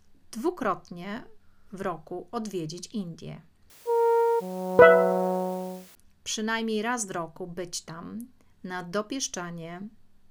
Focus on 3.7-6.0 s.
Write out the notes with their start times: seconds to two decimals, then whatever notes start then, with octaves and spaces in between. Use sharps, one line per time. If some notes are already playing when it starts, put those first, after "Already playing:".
3.88 A#4
4.42 F#3
4.79 B4 E5